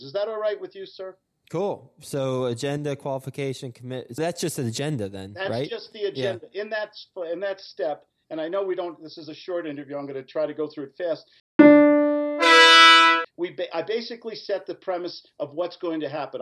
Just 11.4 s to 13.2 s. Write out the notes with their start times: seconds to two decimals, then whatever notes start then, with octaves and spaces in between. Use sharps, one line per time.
11.59 D4
12.40 E4 B4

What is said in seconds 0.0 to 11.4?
Is that all right with you, sir? Cool. So agenda, qualification, commit. So that's just an agenda then, that's right? just the agenda. Yeah. In that in that step, and I know we don't. This is a short interview. I'm going to try to go through it fast.